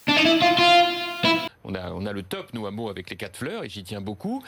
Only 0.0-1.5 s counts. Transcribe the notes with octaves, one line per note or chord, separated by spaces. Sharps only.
D4
D#4
E4
F4
F4
E4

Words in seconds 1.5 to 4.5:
On a, on a le top, nous, à mots avec les quatre fleurs, et j'y tiens beaucoup.